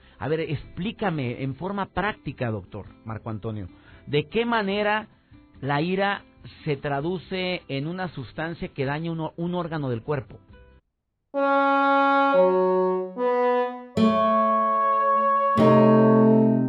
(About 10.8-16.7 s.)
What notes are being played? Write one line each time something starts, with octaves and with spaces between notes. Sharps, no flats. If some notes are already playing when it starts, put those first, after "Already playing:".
C#4
F#3
B3
A3 C#5
C3 A3 D#4